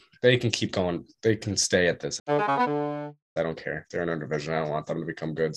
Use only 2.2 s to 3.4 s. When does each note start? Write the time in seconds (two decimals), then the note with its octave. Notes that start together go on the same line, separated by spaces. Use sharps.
2.28 D3
2.38 G#3
2.47 C#3
2.57 B3
2.67 D3